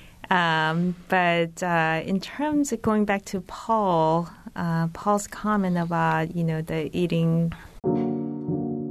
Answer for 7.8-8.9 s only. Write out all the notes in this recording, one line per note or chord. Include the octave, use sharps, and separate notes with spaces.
D3 F#3 A#3
D3 F#3 A#3